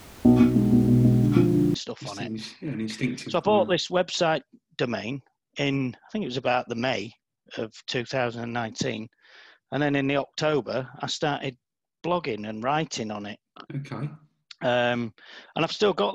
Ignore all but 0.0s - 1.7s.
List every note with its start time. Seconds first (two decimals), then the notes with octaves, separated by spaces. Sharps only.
0.25 B1
0.40 B1
0.56 G#3
0.72 B1
0.88 B2
1.05 G#3
1.20 D3
1.36 F3
1.52 D3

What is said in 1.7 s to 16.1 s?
stuff on it. Yeah. So I bought this website domain in, I think it was about the May of 2019. And then in the October, I started blogging and writing on it. Okay. Um, and I've still got